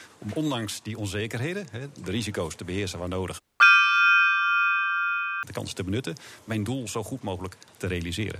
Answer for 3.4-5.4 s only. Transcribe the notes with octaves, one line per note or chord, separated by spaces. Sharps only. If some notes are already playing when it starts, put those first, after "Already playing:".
D6 F6 G6 D#7